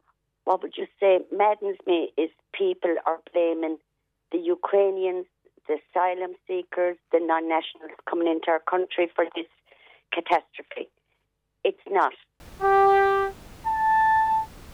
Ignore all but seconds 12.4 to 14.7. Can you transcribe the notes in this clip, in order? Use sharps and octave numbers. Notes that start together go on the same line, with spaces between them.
G4
A5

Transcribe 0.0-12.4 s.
what would you say, maddens me is people are blaming the Ukrainians, the asylum seekers, the non nationals coming into our country for this catastrophe. It's not.